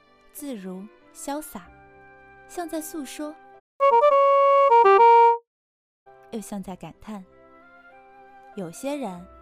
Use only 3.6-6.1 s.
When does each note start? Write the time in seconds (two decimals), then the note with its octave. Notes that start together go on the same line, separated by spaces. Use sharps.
3.81 C#5
3.92 A#4
4.01 D5
4.11 C#5
4.70 A#4
4.85 G4
4.99 A#4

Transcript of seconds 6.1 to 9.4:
又像在感叹。有些人